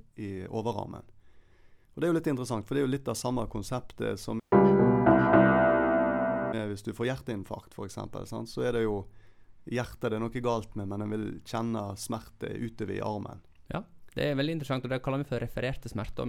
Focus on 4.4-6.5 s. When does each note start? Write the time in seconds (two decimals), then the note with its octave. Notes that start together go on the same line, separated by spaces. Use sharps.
4.52 C#2 G3
4.79 B2
5.06 C2
5.33 C2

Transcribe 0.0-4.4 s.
i overarmen. Og Det er jo litt interessant, for det er jo litt av samme konseptet som